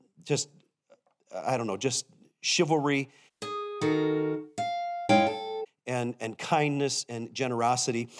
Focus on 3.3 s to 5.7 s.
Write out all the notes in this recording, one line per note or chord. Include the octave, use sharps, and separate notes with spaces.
G#4
D#3 F#4 A4 A#4
F5
F#2 G#3 E4 C#5 F5 G5
A4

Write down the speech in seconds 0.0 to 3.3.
just, I don't know, just chivalry